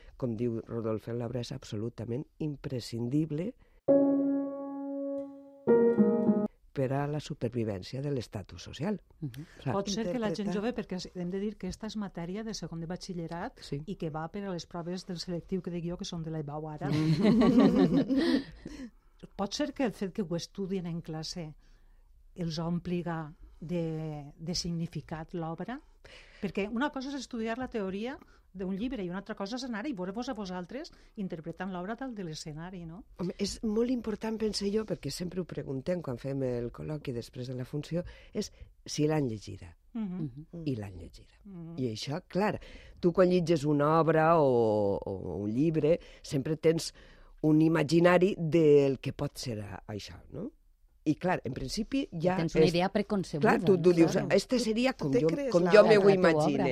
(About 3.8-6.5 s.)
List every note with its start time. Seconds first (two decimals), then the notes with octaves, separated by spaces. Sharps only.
3.88 C#4 C#5
5.67 A#3 A#4
5.98 G#3
6.27 G#3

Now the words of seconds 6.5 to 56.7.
per a la supervivència de l'estatus social. Uh -huh. o Pot ser que la gent jove, perquè hem de dir que aquesta és matèria de segon de batxillerat Sí. i que va per a les proves del selectiu que dic jo, que són de l'EBAU ara. Pot ser que el fet que ho estudien en classe els ompliga de, de significat l'obra? Perquè una cosa és estudiar la teoria d'un llibre i una altra cosa és anar i veure-vos a vosaltres interpretant l'obra dalt de l'escenari, no? Home, és molt important, penso jo, perquè sempre ho preguntem quan fem el col·loqui després de la funció, és si l'han llegida. Uh -huh. i l'han llegida. Mm. I això, clar, tu quan llitges una obra o, o un llibre sempre tens un imaginari del que pot ser això, no? I clar, en principi ja... Tens una és- idea preconcebuda. Clar, tu, tu dius, Claro. este seria com jo, com jo me ho imagine.